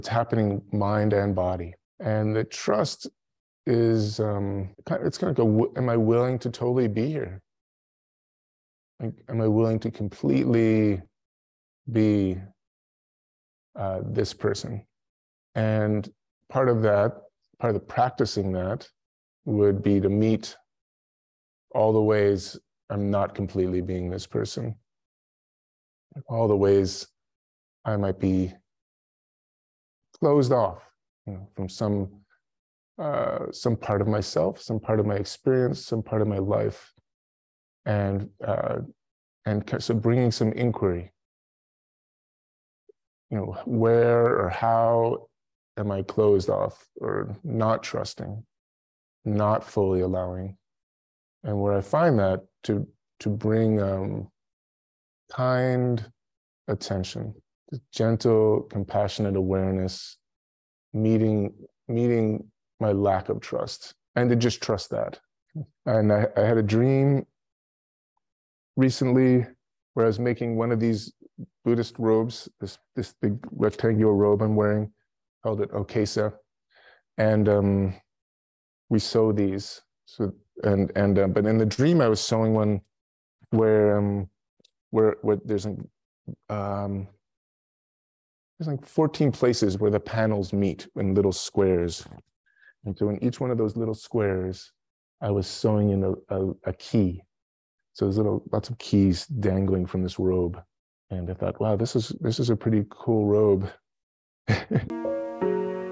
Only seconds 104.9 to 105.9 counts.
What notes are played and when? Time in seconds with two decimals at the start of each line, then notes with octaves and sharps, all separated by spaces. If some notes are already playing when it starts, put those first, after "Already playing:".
Already playing: A#3 E4
105.05 C#5
105.41 F#3 G#4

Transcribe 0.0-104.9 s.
it's happening mind and body. And the trust is um, it's kind of like a, am I willing to totally be here? Like, am I willing to completely be uh, this person? And part of that, part of the practicing that would be to meet all the ways I'm not completely being this person, all the ways I might be closed off you know, from some uh, some part of myself, some part of my experience, some part of my life, and uh, and so bringing some inquiry. You know, where or how am I closed off or not trusting, not fully allowing, and where I find that to to bring um, kind attention, gentle, compassionate awareness, meeting meeting my lack of trust and to just trust that. And I, I had a dream recently where I was making one of these Buddhist robes, this this big rectangular robe I'm wearing, called it Okesa, and um, we sew these. So and and uh, but in the dream I was sewing one where um where where there's um there's like 14 places where the panels meet in little squares and so in each one of those little squares, I was sewing in a, a, a key. So there's little lots of keys dangling from this robe. And I thought, wow, this is this is a pretty cool robe.